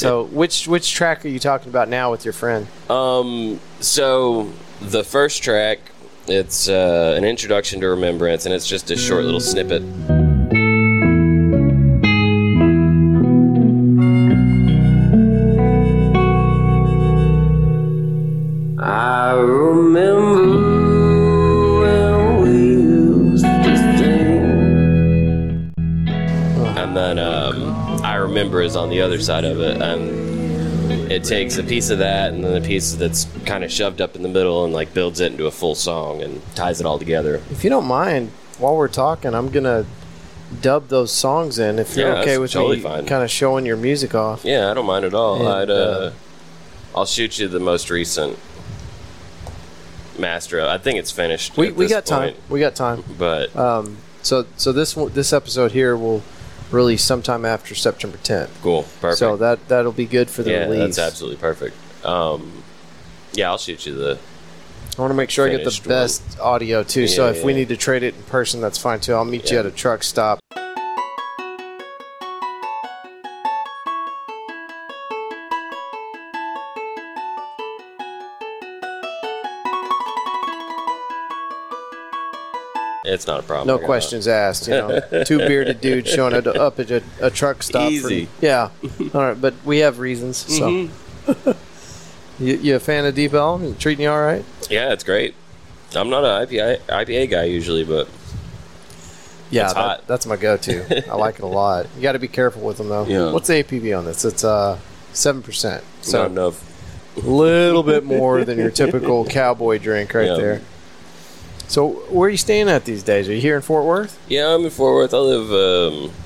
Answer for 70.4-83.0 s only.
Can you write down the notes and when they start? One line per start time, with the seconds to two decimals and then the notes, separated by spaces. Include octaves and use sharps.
70.51 E5
70.56 F#4 F#5
70.76 F#4 A5
70.97 C#5 B5
71.18 C#5 C#6
71.39 F#4
71.59 F#4
71.79 C#5
72.00 C#5
72.21 F#4 C#6
72.42 F#4 B5
72.62 C#5 A5
72.83 C#5 F#5
73.04 F#4
73.24 F#4 G#5
73.45 C#5 A5
73.65 C#5 C#6
73.86 E4 C#6
74.07 C#5
74.28 A4
74.48 E4
74.69 E4
74.89 C#5
75.11 A4
75.31 E4
75.51 E4 B5
75.72 C#5
75.93 A4
76.14 E4
76.34 E4 A5
76.55 C#5
76.76 A4
76.97 E4
77.16 F#4 A5
77.37 D5
77.59 A4 B5
77.79 F#4
77.99 F#4 G#5
78.20 D5
78.41 A4
78.62 F#4
78.82 F#4 F#5
79.03 D5 E5
79.23 A4 F#5
79.44 F#4 G#5
79.65 F#4 B5
79.73 C#6
79.83 B5
79.85 D5
79.91 C#6
80.00 B5
80.06 A4 C#6
80.17 B5
80.26 F#4 C#6
80.34 B5
80.43 C#6
80.47 E4
80.52 B5
80.60 C#6
80.68 D5 B5
80.78 C#6
80.87 B4 B5
81.10 E4
81.30 E4 C#6
81.51 D5
81.71 B4 D6
81.92 E4
82.12 E4 C#6
82.33 D5 C#6
82.54 B4 B5
82.75 E4 A5